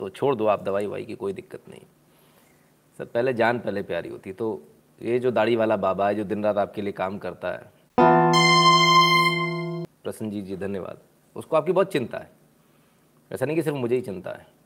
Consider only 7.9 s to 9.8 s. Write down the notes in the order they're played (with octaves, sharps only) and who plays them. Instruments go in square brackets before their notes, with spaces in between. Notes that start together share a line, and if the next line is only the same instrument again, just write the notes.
[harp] E3 F4 A5 [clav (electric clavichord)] B3
[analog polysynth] C6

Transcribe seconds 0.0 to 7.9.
तो। छोड़ दो आप दवाई वाई की, कोई दिक्कत नहीं। सर पहले जान पहले प्यारी होती। तो ये जो दाढ़ी वाला बाबा है, जो दिन रात आपके लिए काम करता है,